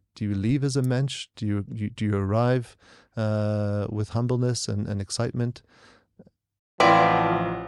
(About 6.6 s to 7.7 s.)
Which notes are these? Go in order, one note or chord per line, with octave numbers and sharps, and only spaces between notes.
A1 F3 C4 E4 B4 D5 F5 F#5